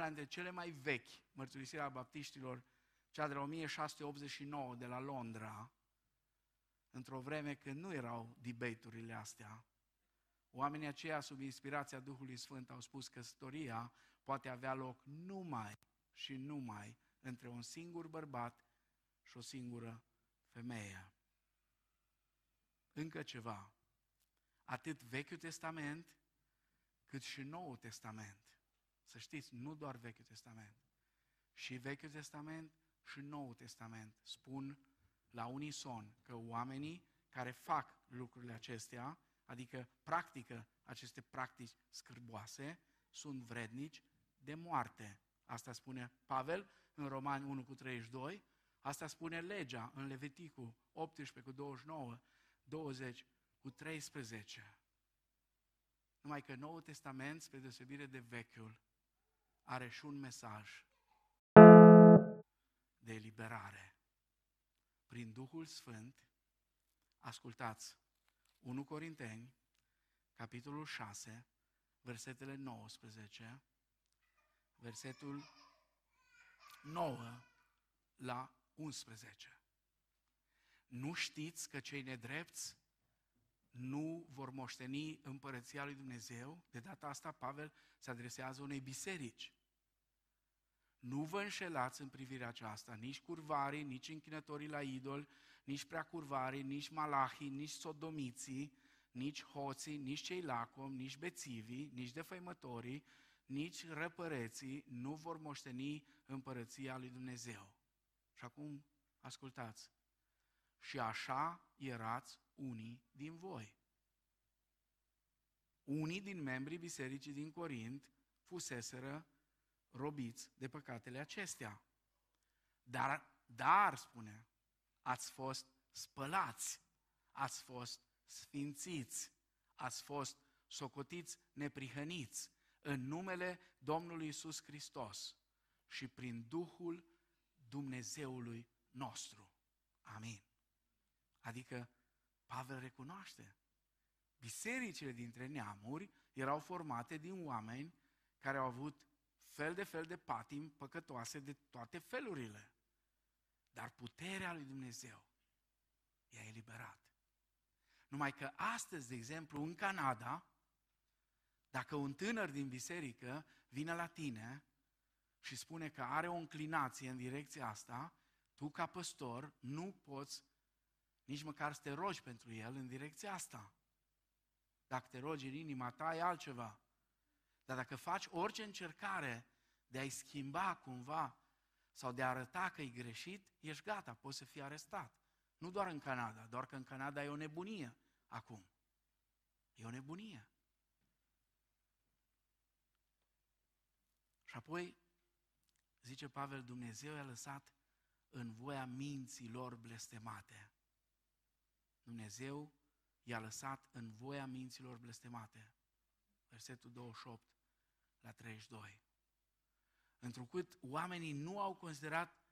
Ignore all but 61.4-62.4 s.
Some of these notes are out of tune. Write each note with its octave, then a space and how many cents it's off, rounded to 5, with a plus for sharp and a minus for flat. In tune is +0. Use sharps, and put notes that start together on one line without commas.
F3 -40 A3 -45 F5 +0